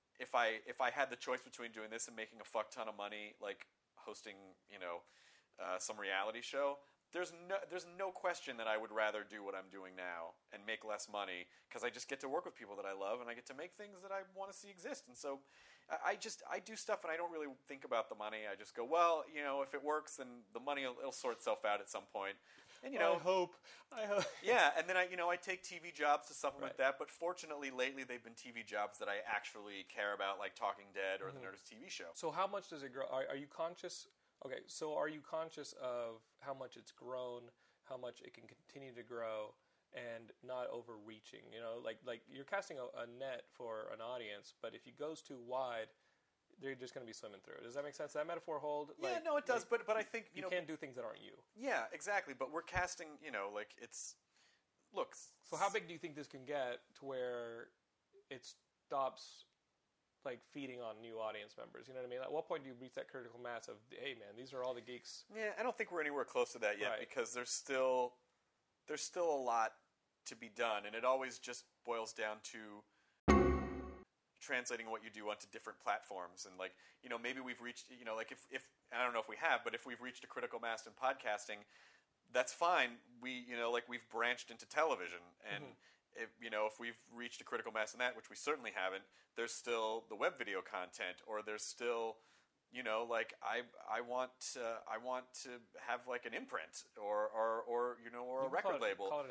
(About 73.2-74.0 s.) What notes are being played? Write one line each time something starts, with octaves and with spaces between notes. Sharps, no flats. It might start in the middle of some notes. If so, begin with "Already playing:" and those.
C#2 C4 F#4 C7